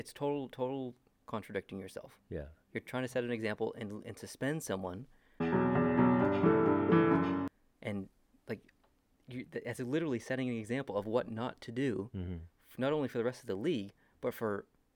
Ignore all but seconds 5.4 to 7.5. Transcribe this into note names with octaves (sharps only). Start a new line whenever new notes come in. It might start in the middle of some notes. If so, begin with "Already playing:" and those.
Already playing: E2
B2 F#3
E2
B2 F#3
G2
E3 A3
G2
E3 A3
F#2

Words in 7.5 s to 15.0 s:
and like you as literally setting an example of what not to do, hmm not only for the rest of the league but for